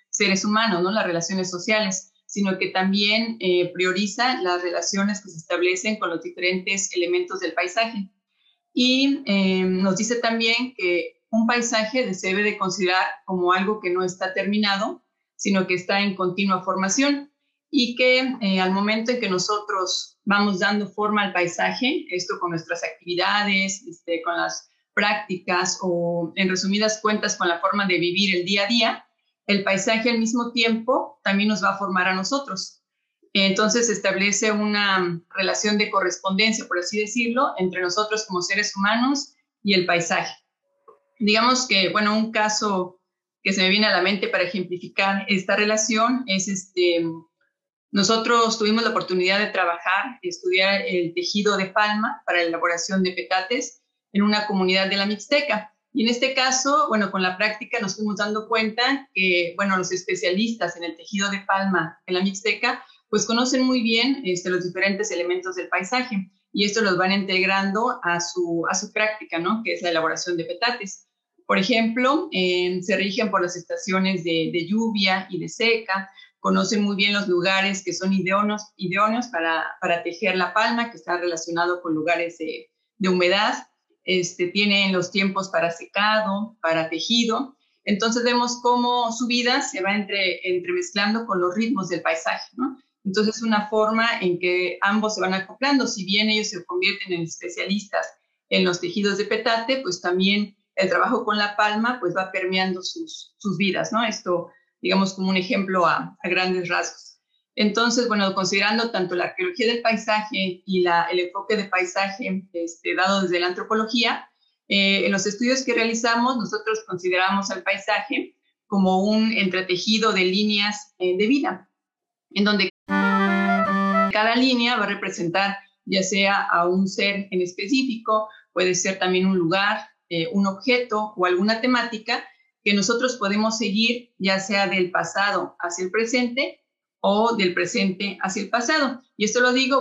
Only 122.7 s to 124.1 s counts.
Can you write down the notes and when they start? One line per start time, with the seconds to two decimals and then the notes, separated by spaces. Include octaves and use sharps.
122.89 G3 D4
123.02 A#4
123.11 A4
123.19 G4
123.27 F4
123.47 F5
123.57 E5
123.66 G3 D5
123.94 E5